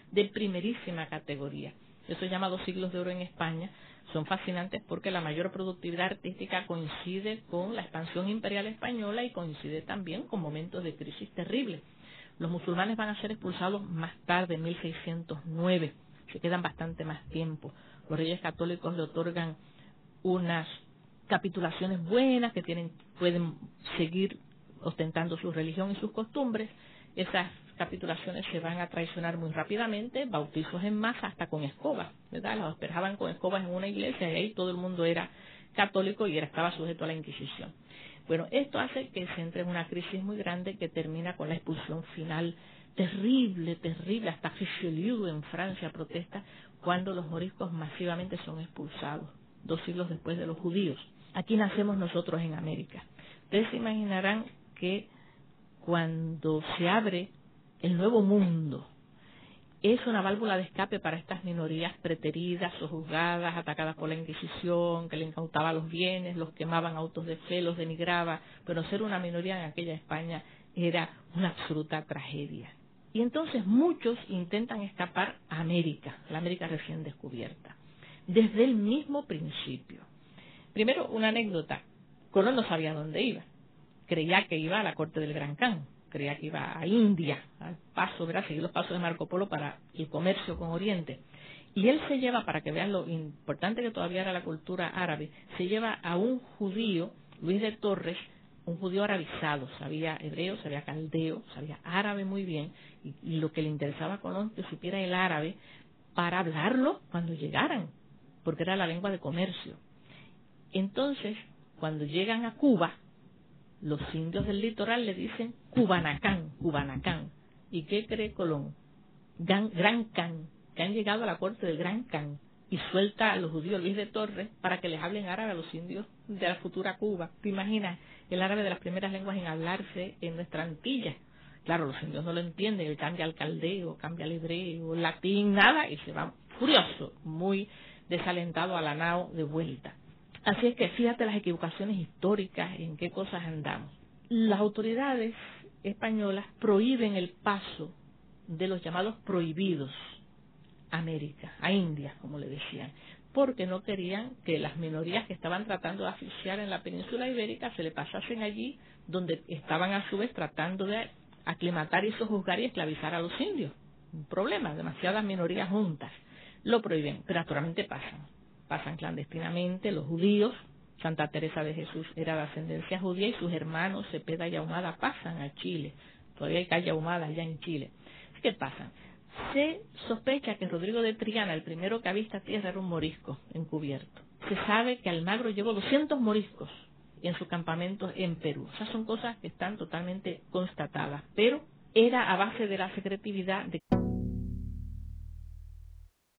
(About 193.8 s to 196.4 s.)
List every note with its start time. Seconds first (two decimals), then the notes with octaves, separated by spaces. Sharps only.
193.92 D#1 A2 F#3 B3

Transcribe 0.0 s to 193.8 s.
de primerísima categoría. Esos llamados siglos de oro en España son fascinantes porque la mayor productividad artística coincide con la expansión imperial española y coincide también con momentos de crisis terribles. Los musulmanes van a ser expulsados más tarde, en 1609. Se quedan bastante más tiempo. Los reyes católicos le otorgan unas capitulaciones buenas que tienen, pueden seguir ostentando su religión y sus costumbres. Esas capitulaciones se van a traicionar muy rápidamente, bautizos en masa hasta con escobas, ¿verdad? Los esperaban con escobas en una iglesia y ahí todo el mundo era católico y estaba sujeto a la Inquisición. Bueno, esto hace que se entre en una crisis muy grande que termina con la expulsión final terrible, terrible, hasta Richelieu en Francia protesta cuando los moriscos masivamente son expulsados, dos siglos después de los judíos. Aquí nacemos nosotros en América. Ustedes se imaginarán que cuando se abre el nuevo mundo, es una válvula de escape para estas minorías preteridas, juzgadas, atacadas por la Inquisición, que le incautaba los bienes, los quemaban autos de fe, los denigraba, pero ser una minoría en aquella España era una absoluta tragedia. Y entonces muchos intentan escapar a América, la América recién descubierta, desde el mismo principio. Primero, una anécdota. Colón no sabía dónde iba. Creía que iba a la corte del Gran Khan, creía que iba a India, al paso, ¿verdad? Seguir los pasos de Marco Polo para el comercio con Oriente. Y él se lleva, para que vean lo importante que todavía era la cultura árabe, se lleva a un judío, Luis de Torres, un judío arabizado, sabía hebreo, sabía caldeo, sabía árabe muy bien, y, lo que le interesaba a Colón que supiera el árabe para hablarlo cuando llegaran, porque era la lengua de comercio. Entonces, cuando llegan a Cuba, los indios del litoral le dicen Cubanacán, Cubanacán. ¿Y qué cree Colón? Gran, Can, que han llegado a la corte del Gran Can y suelta a los judíos Luis de Torres para que les hablen árabe a los indios de la futura Cuba. ¿Te imaginas el árabe de las primeras lenguas en hablarse en nuestra Antilla? Claro, los indios no lo entienden, él cambia al caldeo, cambia al hebreo, latín, nada, y se va furioso, muy desalentado a la nao de vuelta. Así es que fíjate las equivocaciones históricas, en qué cosas andamos. Las autoridades españolas prohíben el paso de los llamados prohibidos a América, a India, como le decían, porque no querían que las minorías que estaban tratando de asfixiar en la península ibérica se le pasasen allí, donde estaban a su vez tratando de aclimatar y sojuzgar y esclavizar a los indios. Un problema, demasiadas minorías juntas. Lo prohíben, pero naturalmente pasan pasan clandestinamente los judíos. Santa Teresa de Jesús era de ascendencia judía y sus hermanos Cepeda y Ahumada pasan a Chile. Todavía hay calle Ahumada allá en Chile. ¿Qué pasan? Se sospecha que Rodrigo de Triana, el primero que avista tierra, era un morisco encubierto. Se sabe que Almagro llevó 200 moriscos en su campamento en Perú. Esas son cosas que están totalmente constatadas, pero era a base de la secretividad de